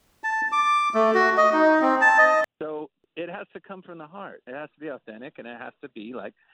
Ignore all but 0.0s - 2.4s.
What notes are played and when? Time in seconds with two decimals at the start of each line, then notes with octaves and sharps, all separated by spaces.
0.24 A5
0.52 D6
0.94 A3
1.14 F#4
1.37 D#5
1.53 D#4
1.82 C4
2.01 A5
2.18 D#5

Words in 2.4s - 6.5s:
So it has to come from the heart. It has to be authentic, and it has to be like,